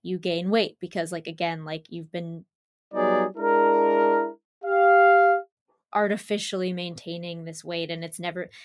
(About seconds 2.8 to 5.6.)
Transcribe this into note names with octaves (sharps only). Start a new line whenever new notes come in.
F#3 G3 B3 D#4 G#4 D5
G#3 D4 E4 A#4
G4 F5